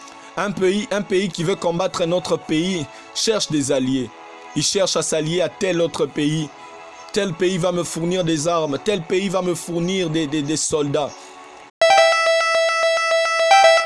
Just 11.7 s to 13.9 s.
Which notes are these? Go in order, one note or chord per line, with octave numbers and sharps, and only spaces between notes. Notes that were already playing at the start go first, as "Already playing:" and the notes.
E5
G5
E5
G5
E5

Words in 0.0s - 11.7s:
Un pays, un pays qui veut combattre un autre pays cherche des alliés. Il cherche à s'allier à tel autre pays. Tel pays va me fournir des armes, tel pays va me fournir des, soldats.